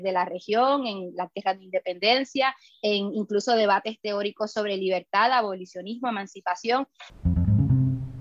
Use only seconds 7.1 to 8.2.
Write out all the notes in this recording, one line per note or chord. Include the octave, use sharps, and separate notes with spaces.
F2
F2
G#2
C#3
C3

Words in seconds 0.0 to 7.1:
de la región, en la tierra de independencia, en incluso debates teóricos sobre libertad, abolicionismo, emancipación.